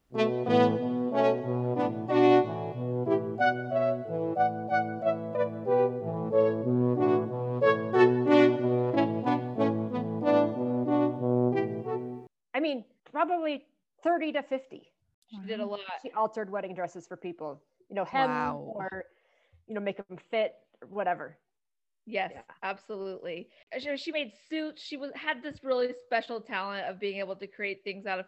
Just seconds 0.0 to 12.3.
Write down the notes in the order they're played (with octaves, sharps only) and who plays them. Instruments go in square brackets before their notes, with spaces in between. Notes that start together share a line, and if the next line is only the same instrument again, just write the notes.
[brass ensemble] B2 A3
A2 E3 B3
B2
B2 A3 C#4
B2
A2 E3 B3 D4
B2 D4 F#4
A2 E3
B2
A2 E3 E4 G4
B2 D5 F#5
B2 C#5 E5
A2 E3
A2 E3 D5 F#5
A2 E3 D5 F#5
A2 E3 C#5 E5
A2 E3 B4 D5
B2 G4 B4
A2 E3
A2 E3 A4 C#5
B2
A2 E3 D4 F#4
B2
A2 E3 A4 C#5
B2 F#4 A4
B2 D4 F#4
B2
A2 E3 C#4 E4
B2 B3 D4
A2 E3 A3 C#4
A2 E3 B3
A2 E3 B3 D4
B2
B2 D4 F#4
B2
A2 E3 E4 G4
B2 F#4 A4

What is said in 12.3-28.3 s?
I mean, probably 30 to 50. She did a lot. She altered wedding dresses for people, you know, hem wow. or, you know, make them fit or whatever. Yes, yeah. absolutely. She, she made suits. She was had this really special talent of being able to create things out of